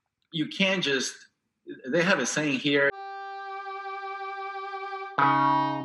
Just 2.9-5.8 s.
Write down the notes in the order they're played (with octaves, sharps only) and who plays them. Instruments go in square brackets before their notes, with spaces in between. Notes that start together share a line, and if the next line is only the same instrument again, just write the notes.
[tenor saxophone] G4
[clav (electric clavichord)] C#3 [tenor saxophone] D#4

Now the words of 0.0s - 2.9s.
you can't just they have a saying here